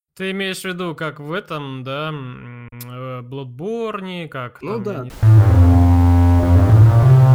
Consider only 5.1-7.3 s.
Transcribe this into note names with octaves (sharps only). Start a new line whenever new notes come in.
A2
G2
F2
F2
G2
A2
A#2
C3